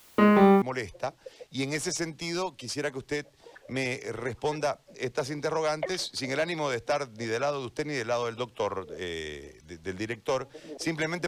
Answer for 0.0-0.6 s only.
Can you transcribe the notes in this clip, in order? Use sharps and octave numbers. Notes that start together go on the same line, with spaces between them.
G#3
G3